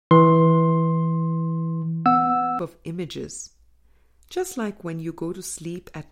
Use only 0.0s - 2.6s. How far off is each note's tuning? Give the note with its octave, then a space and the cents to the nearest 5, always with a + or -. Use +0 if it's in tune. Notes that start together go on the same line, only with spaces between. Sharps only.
E3 -10 C6 +10
B3 +25 F#5 -10 E6 +0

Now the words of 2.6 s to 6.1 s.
of images just like when you go to sleep at